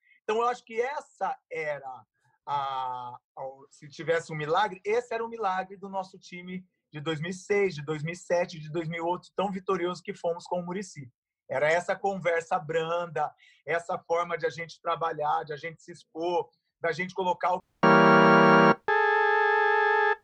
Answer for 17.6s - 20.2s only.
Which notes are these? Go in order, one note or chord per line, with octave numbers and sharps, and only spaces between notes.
E3 G3 A#3 C#5 F6
G#4 A4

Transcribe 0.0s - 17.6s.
Então eu acho que essa era a, a, se tivesse um milagre, esse era o milagre do nosso time de 2006, de 2007, de 2008, tão vitorioso que fomos com o Murici. Era essa conversa branda, essa forma de a gente trabalhar, de a gente se expor, da gente colocar o